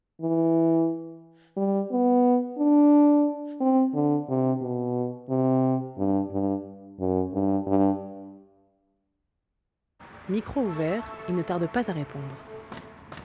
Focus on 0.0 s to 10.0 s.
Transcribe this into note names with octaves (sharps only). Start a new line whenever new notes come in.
E3
G3
B3
D4
C4
D3
C3
B2
C3
G2
G2
F#2
G2
G2